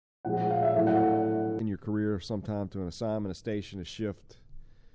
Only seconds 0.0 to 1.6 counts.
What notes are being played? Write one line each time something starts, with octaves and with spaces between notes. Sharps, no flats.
A#2 F3 G#3 F#5
F#5
F5
E5
A2 F#3 A3 E5
F#5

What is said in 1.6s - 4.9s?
in your career sometime to an assignment, a station, a shift.